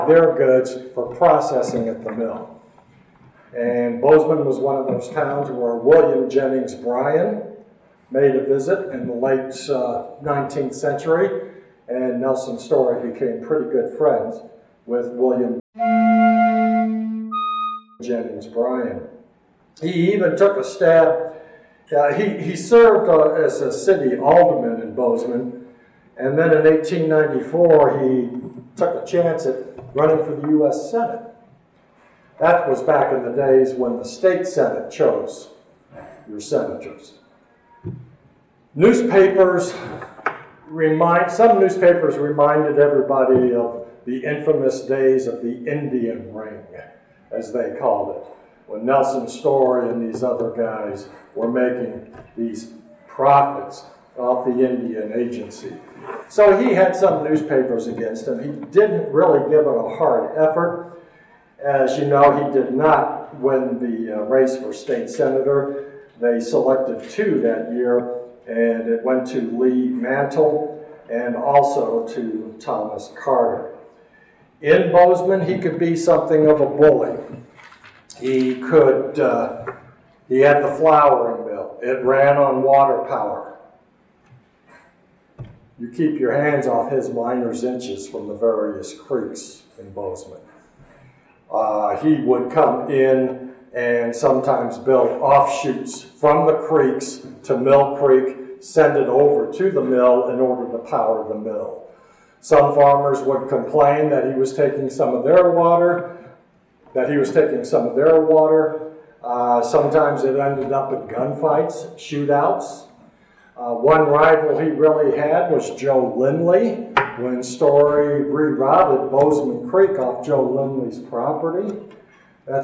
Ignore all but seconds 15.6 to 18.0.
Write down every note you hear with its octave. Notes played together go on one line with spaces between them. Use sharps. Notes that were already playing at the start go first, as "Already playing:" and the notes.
A3 F5
D#6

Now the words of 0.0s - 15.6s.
their goods for processing at the mill. And Bozeman was one of those towns where William Jennings Bryan made a visit in the late uh, 19th century and Nelson Story became pretty good friends with William